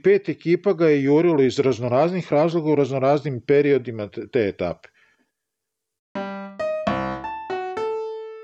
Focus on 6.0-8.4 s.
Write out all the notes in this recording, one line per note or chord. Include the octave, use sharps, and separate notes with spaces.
G3
D#5
C2
A5
F#4
A4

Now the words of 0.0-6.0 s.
pet ekipa ga je jurilo iz raznoraznih razloga u raznoraznim periodima te, te etape.